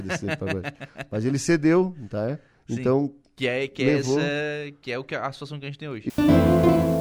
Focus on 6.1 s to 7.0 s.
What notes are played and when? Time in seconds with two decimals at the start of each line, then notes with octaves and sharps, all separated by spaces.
6.18 D4
6.28 F2 E3 A3 C4 E4
6.48 F4
6.63 F4
6.69 E4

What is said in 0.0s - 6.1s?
ceder para baixo. Mas ele cedeu, tá? Então, que é, que, é levou... essa, que é o que a situação que a gente tem hoje.